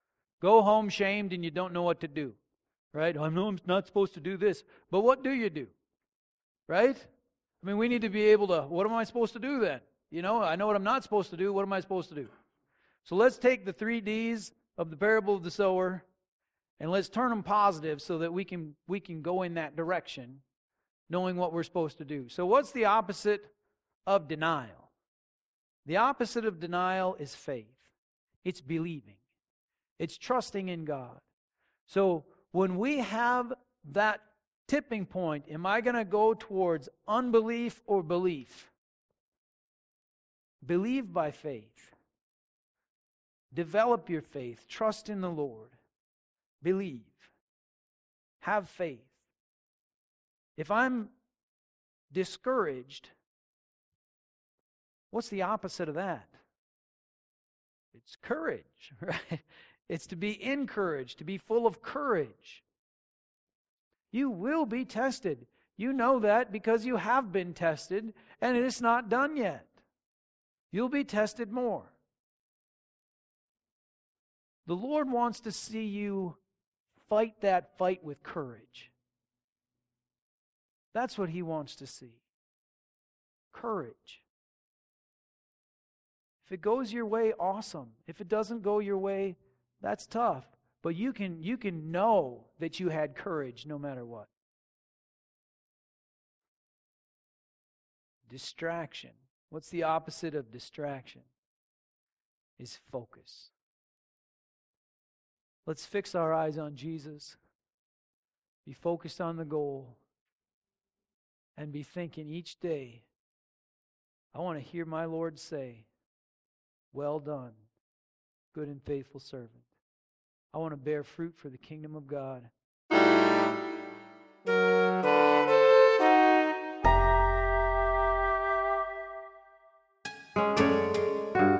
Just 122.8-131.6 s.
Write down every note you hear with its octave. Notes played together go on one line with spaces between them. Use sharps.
A2 G3 D#4 E4 F#4
F#3 A#4
D3 B4
A4 C5
D#4 F#4
F1 G4 E5 A#5
G#5
G#3 C#4
F#2 A3 C#5 D5 A5
G#3
G2 F#4